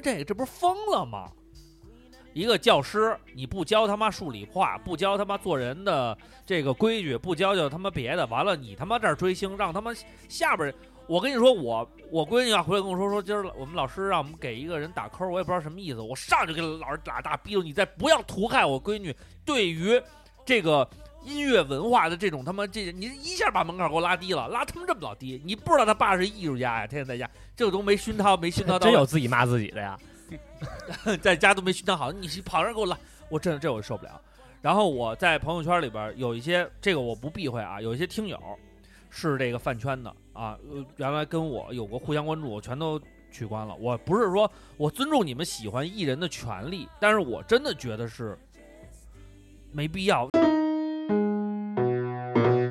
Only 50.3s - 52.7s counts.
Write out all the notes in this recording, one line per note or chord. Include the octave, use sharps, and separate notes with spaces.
E4
D#4
G#3
B2
A#2
B2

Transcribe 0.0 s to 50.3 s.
这个这不是疯了吗？一个教师，你不教他妈数理化，不教他妈做人的这个规矩，不教教他妈别的，完了你他妈这儿追星，让他妈下边，我跟你说，我我闺女啊回来跟我说说，今儿我们老师让我们给一个人打 call，我也不知道什么意思，我上去给老师打大逼斗，你再不要图害我闺女对于 这个音乐文化的这种他妈这，你一下把门槛给我拉低了，拉他妈这么老低，你不知道他爸是艺术家呀，天天在家，这个都没熏陶，没熏陶到 真有自己骂自己的呀。在家都没熏陶好，你跑这儿给我拉，我真的这我受不了。然后我在朋友圈里边有一些这个我不避讳啊，有一些听友是这个饭圈的啊，原来跟我有过互相关注，我全都取关了。我不是说我尊重你们喜欢艺人的权利，但是我真的觉得是没必要。